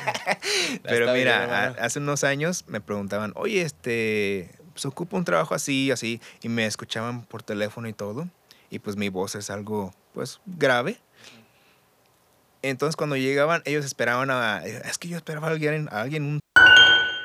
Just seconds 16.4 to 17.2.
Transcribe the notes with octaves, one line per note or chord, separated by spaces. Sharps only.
F#6
F7
G7
G7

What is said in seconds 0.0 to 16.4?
Pero bien, mira, a- hace unos años me preguntaban, oye, este, pues ocupo un trabajo así, así, y me escuchaban por teléfono y todo, y pues mi voz es algo, pues, grave. Entonces cuando llegaban, ellos esperaban a, es que yo esperaba a alguien, a alguien, un